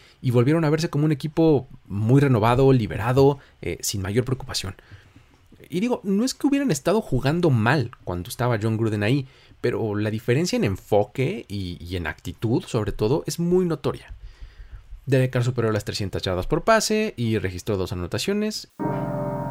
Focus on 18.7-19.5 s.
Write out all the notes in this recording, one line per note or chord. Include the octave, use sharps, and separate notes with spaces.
F1 F2 D3 G3 D#4
D4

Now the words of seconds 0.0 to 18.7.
y volvieron a verse como un equipo muy renovado, liberado, eh, sin mayor preocupación. Y digo, no es que hubieran estado jugando mal cuando estaba John Gruden ahí, pero la diferencia en enfoque y, en actitud, sobre todo, es muy notoria. Derek superó las 300 yardas por pase y registró dos anotaciones.